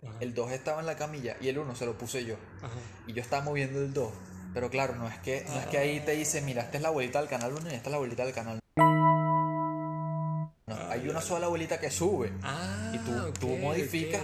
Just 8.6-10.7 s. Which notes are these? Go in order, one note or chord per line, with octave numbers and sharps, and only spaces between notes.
D#3 E5 B5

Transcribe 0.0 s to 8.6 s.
Ajá. El 2 estaba en la camilla y el 1 se lo puse yo. Ajá. Y yo estaba moviendo el 2. Pero claro, no es que, no es que ahí te dice, mira, esta es la abuelita del canal 1 y esta es la abuelita del canal